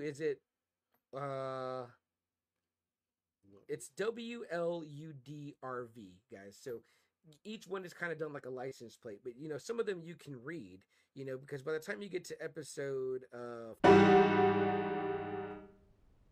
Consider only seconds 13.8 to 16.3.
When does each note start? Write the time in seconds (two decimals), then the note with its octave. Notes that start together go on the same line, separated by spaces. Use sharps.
13.84 G#2 E3 G3 D#4 F#4 G4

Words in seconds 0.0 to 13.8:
Is it uh it's W L U D R V, guys. So each one is kind of done like a license plate, but you know, some of them you can read, you know, because by the time you get to episode uh